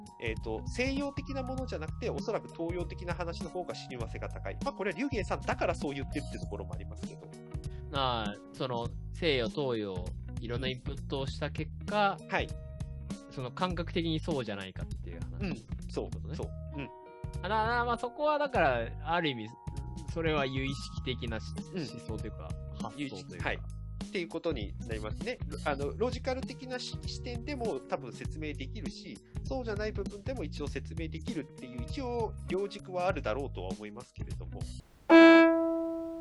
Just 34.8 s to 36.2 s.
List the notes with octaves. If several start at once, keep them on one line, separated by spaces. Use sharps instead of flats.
E4